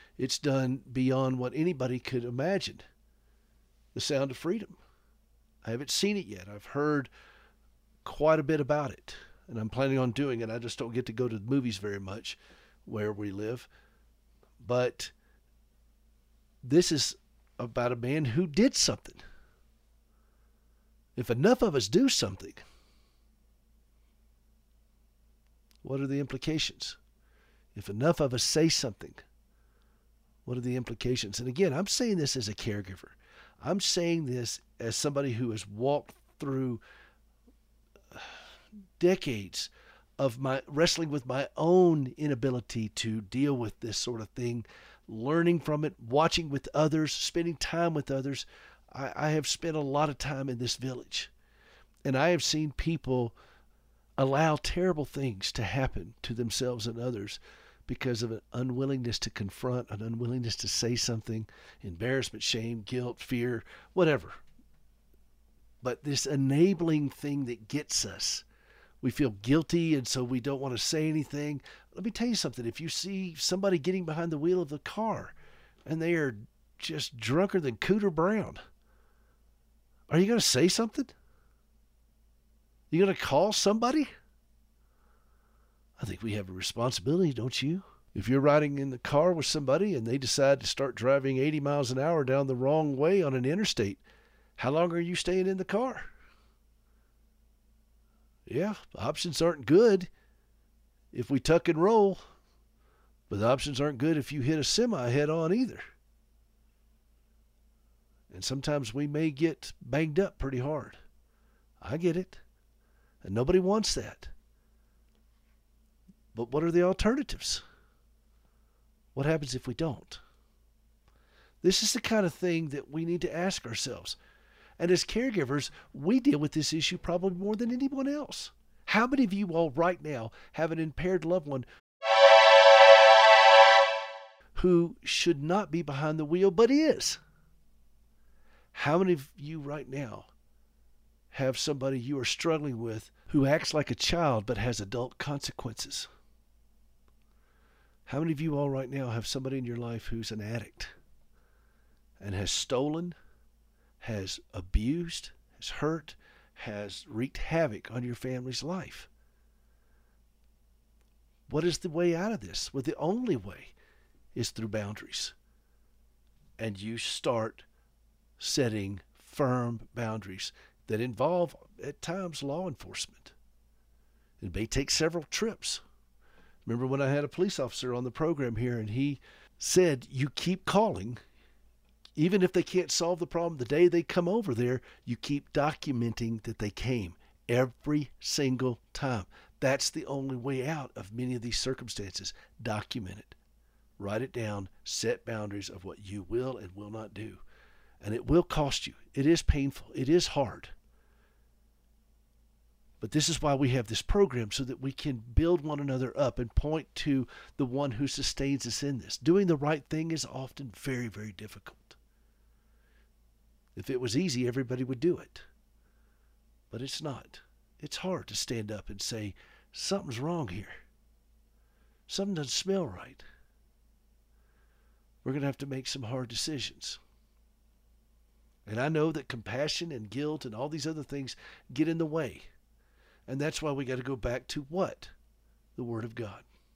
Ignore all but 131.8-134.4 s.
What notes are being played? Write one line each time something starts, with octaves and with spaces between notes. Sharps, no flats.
C#5 E5 G5 A5 B5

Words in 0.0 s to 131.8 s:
it's done beyond what anybody could imagine. The Sound of Freedom. I haven't seen it yet. I've heard quite a bit about it, and I'm planning on doing it. I just don't get to go to the movies very much where we live. But this is about a man who did something. If enough of us do something, what are the implications? If enough of us say something, what are the implications? And again, I'm saying this as a caregiver. I'm saying this as somebody who has walked through uh, decades of my wrestling with my own inability to deal with this sort of thing, learning from it, watching with others, spending time with others. I, I have spent a lot of time in this village, and I have seen people allow terrible things to happen to themselves and others because of an unwillingness to confront, an unwillingness to say something, embarrassment, shame, guilt, fear, whatever. But this enabling thing that gets us we feel guilty and so we don't want to say anything. Let me tell you something. If you see somebody getting behind the wheel of the car and they are just drunker than Cooter Brown, are you going to say something? You going to call somebody? I think we have a responsibility, don't you? If you're riding in the car with somebody and they decide to start driving 80 miles an hour down the wrong way on an interstate, how long are you staying in the car? Yeah, options aren't good if we tuck and roll, but the options aren't good if you hit a semi head on either. And sometimes we may get banged up pretty hard. I get it. And nobody wants that. But what are the alternatives? What happens if we don't? This is the kind of thing that we need to ask ourselves. And as caregivers, we deal with this issue probably more than anyone else. How many of you all right now have an impaired loved one